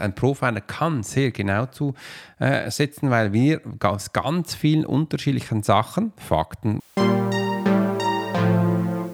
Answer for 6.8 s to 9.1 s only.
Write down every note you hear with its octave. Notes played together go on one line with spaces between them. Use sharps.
A#2 G3 C6
A#5
A2 G3
A#5
A2 F3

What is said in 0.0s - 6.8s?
Ein Profiler kann sehr genau zusetzen, äh, weil wir aus ganz vielen unterschiedlichen Sachen, Fakten